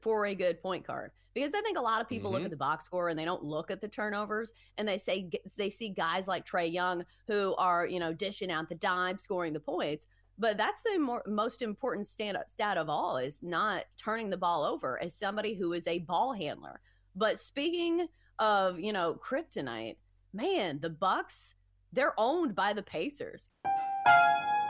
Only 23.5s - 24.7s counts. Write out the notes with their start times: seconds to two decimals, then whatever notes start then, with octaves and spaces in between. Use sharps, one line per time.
23.65 G5
24.06 F5 G#5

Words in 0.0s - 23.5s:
for a good point guard because I think a lot of people look Mhm. at the box score and they don't look at the turnovers and they say they see guys like Trae Young who are you know dishing out the dime, scoring the points. But that's the more, most important stand stat of all is not turning the ball over as somebody who is a ball handler. But speaking of, you know, kryptonite, man, the Bucks, they're owned by the Pacers.